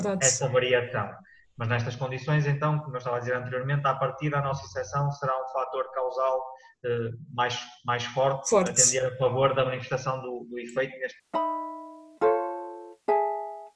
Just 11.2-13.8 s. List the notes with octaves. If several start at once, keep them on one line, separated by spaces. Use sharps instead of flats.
D#4 D#5 E5 B5
F4 A4 C5 C#5
G#4 E5 G#5 A5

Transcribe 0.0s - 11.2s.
essa variação. Mas nestas condições, então, como eu estava a dizer anteriormente, à partida a nossa exceção será um fator causal eh, mais, mais forte, forte, a tender a favor da manifestação do, do efeito, neste